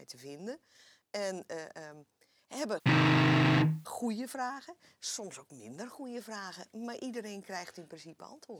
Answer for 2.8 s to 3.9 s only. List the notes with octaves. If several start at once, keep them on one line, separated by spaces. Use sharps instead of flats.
C3 D#3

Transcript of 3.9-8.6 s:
goede vragen. Soms ook minder goede vragen. Maar iedereen krijgt in principe antwoord.